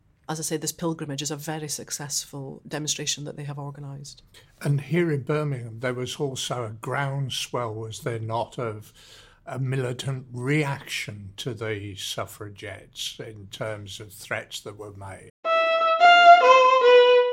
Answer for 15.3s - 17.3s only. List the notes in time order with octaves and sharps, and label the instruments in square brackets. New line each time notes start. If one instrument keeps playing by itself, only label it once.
[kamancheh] E5
F5
C5
B4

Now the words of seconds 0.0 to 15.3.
As I say, this pilgrimage is a very successful demonstration that they have organised. And here in Birmingham, there was also a groundswell, was there not, of a militant reaction to the suffragettes in terms of threats that were made.